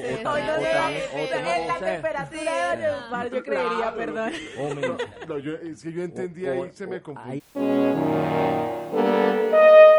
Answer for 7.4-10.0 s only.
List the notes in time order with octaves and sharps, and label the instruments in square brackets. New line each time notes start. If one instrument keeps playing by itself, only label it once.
[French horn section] B2 G#3 C#4
F#2 A#2 D#3
G3 A#3 B3 D4 A4
D#5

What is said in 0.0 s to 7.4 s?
otra- en la temperatura de yo creería, perdón. Es que yo entendí O- ahí, o- se me o- confundió.